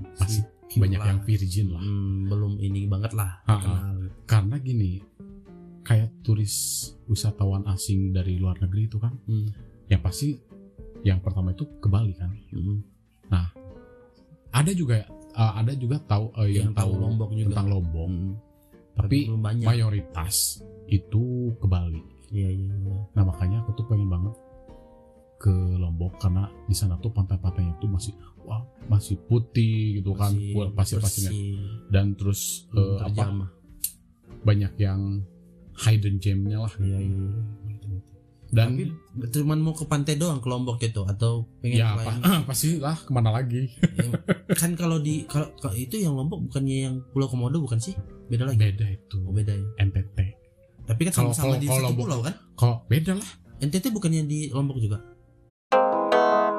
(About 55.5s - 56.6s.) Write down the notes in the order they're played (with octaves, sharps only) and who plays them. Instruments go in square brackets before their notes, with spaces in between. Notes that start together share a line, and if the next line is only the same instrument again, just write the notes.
[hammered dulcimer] G#3 [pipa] A#3 C4
[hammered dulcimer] E3
[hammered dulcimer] G#3 [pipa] A3 B3
[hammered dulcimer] G#3